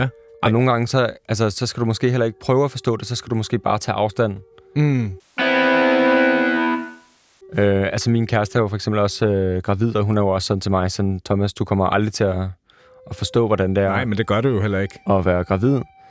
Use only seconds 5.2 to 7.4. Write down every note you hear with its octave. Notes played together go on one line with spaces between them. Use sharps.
B3 C4 E4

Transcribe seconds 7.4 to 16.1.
Øh, altså, min kæreste er jo for eksempel også øh, gravid, og hun er jo også sådan til mig, sådan, Thomas, du kommer aldrig til at, at forstå, hvordan det er Nej, men det gør du jo heller ikke. at være gravid.